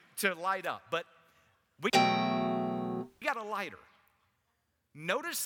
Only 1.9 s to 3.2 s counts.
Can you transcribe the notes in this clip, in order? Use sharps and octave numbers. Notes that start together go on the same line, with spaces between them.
E2 B2 F#3 A3 G5